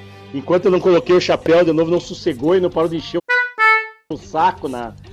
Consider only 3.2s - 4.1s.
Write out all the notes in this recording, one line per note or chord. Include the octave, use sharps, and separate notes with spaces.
B4
A4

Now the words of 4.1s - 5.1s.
o saco na,